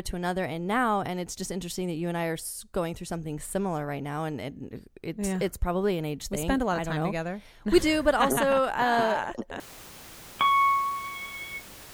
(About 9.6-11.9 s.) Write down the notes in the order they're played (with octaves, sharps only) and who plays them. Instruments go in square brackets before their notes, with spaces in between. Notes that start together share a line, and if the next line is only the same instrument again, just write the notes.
[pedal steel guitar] C#6